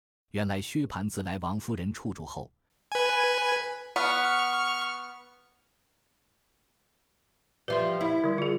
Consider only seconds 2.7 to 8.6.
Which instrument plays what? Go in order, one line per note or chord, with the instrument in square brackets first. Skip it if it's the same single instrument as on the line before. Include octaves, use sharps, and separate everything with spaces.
[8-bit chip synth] B4 G#5
[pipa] B3 [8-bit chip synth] C#6 F6
[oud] F3 G3 [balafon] B4 E5 C6
[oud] E4
[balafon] D3 G3
F4 G#4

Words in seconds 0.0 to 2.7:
原来薛蟠自来王夫人处住后，